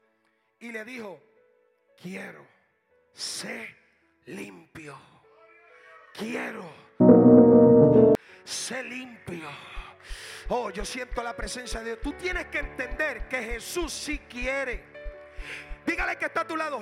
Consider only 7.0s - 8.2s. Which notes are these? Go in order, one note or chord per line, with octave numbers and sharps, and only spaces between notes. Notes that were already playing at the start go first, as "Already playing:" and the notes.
Already playing: B2 F#3 D#4
A#3
B2
A#3
A#3
B2
D3
A3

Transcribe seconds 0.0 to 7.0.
Y le dijo, quiero, sé limpio quiero